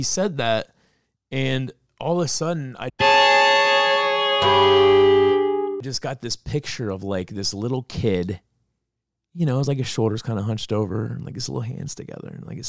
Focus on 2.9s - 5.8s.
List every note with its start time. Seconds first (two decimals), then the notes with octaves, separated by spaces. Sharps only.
3.01 G#4 C#5 A5
4.42 G2 G4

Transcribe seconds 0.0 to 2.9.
said that, and all of a sudden I